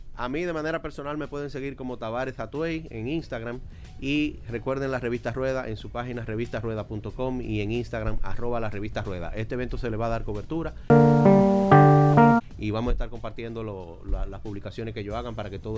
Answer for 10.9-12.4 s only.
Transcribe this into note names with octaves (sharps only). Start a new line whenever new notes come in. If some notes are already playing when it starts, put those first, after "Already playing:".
Already playing: D3 A#3 A#4
G3
D3 G4
A#3 A#4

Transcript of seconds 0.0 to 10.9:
A mí de manera personal me pueden seguir como Tavares Atuey en Instagram y recuerden la revista Rueda en su página revistasrueda.com y en Instagram arroba la revista Rueda. Este evento se le va a dar cobertura